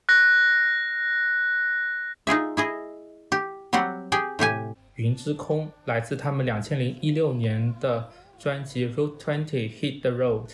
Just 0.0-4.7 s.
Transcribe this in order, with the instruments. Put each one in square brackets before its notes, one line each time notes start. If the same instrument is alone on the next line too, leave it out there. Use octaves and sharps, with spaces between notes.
[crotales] F#6 A#6
[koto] D#4 F4 G#4 E5
E4 G#4 D#5
G4
F#3 G3 C4 G4 F#5
G4 G#4 G5 G#5
A2 C3 G4 G#5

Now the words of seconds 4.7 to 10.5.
《云之空》，来自他们两千零一六年的专辑《Route Twenty Hit the Road》。